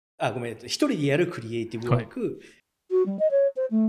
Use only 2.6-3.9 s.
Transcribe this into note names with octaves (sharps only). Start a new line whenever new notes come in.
F#4
G3
D#5
C#5
C5
A3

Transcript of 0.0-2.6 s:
あ、ごめん、一人でやるクリエイティブワーク、